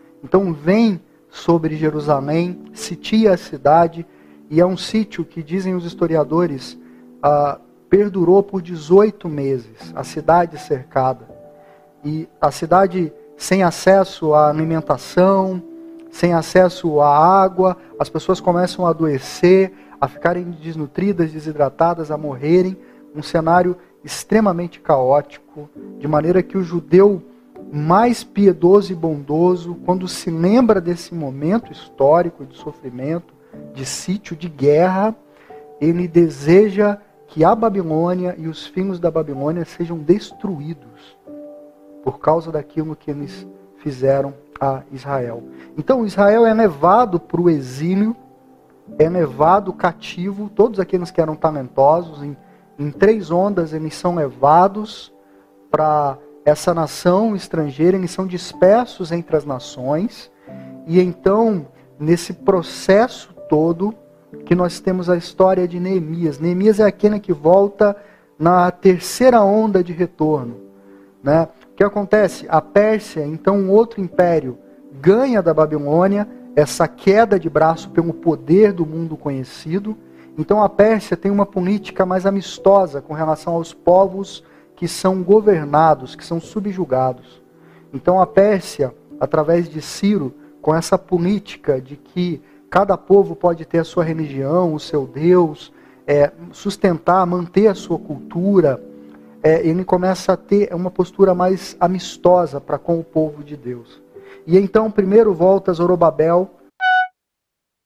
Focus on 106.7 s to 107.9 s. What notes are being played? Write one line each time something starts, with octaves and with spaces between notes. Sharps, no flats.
F#5